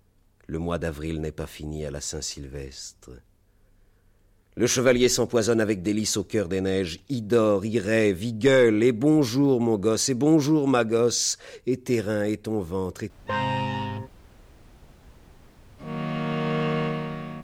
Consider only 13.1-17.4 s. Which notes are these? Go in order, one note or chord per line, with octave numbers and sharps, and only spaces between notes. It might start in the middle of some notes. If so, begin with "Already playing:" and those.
G#2 C3 C5 A#5
D#3 F#3 A#3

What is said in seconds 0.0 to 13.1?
Le mois d'avril n'est pas fini à la Saint-Sylvestre. Le chevalier s'empoisonne avec délice au cœur des neiges, y dort, y rêve, y gueule, et bonjour mon gosse, et bonjour ma gosse, et tes reins, et ton ventre, et